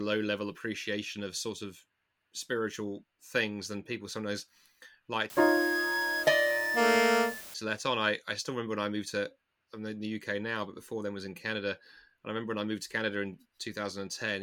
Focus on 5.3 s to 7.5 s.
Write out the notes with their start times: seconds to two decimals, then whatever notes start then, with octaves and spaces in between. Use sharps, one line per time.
5.37 D#4 F4 C#5 G#6
6.27 D5 D#5 A6
6.76 A3 A#3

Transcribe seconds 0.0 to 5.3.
of low level appreciation of sort of spiritual things than people sometimes like